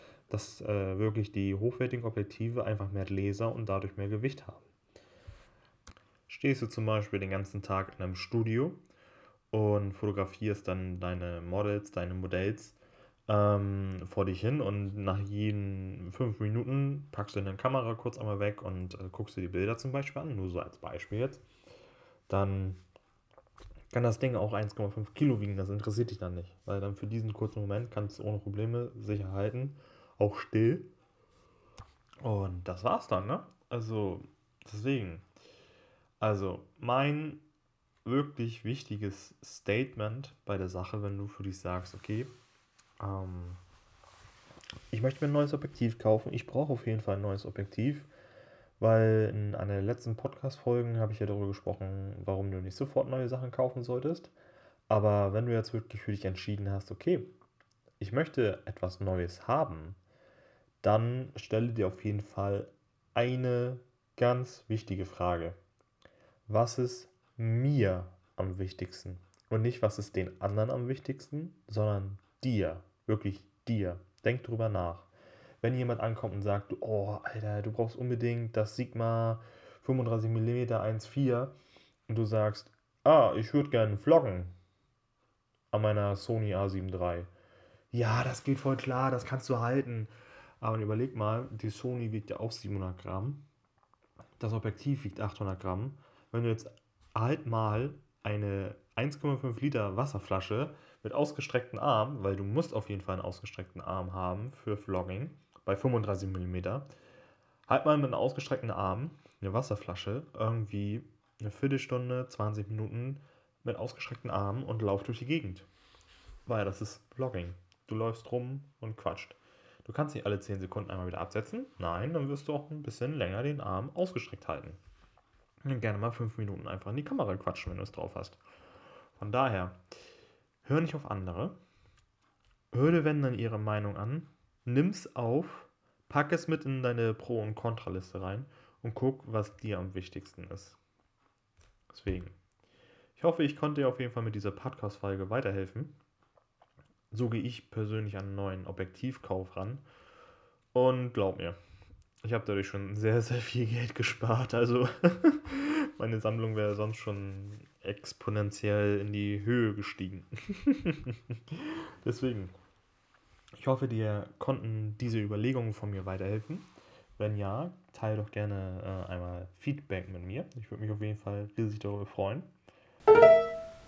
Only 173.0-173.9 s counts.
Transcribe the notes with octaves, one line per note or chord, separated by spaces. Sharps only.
A4
A#4
E5